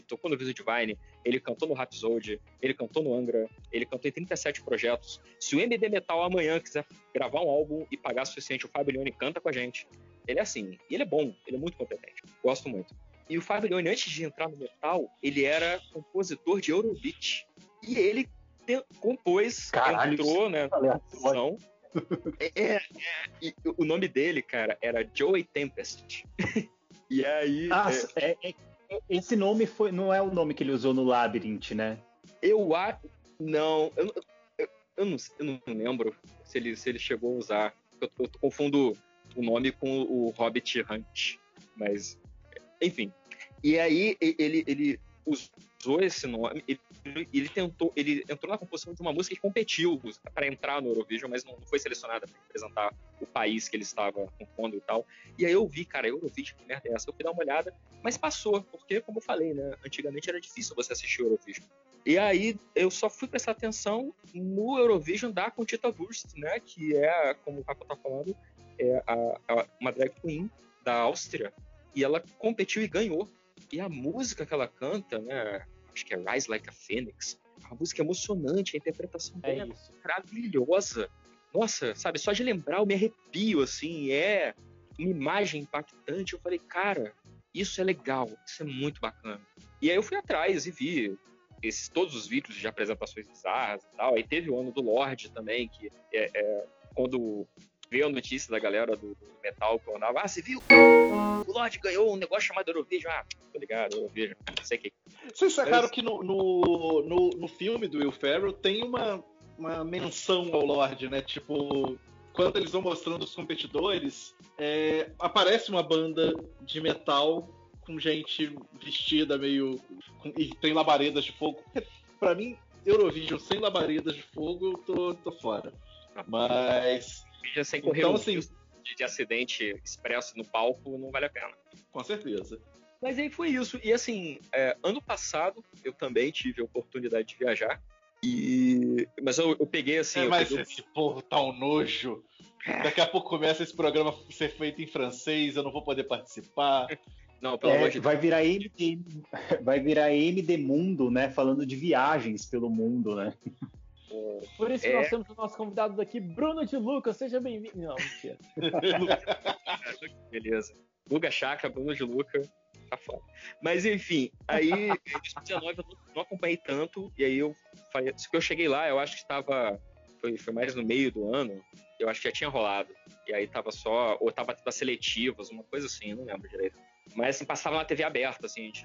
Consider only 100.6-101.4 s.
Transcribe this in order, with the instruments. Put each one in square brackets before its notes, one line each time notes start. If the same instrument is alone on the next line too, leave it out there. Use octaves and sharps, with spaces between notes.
[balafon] B3 E4 C#5 [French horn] A#4 [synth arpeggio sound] C#7
[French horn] G#3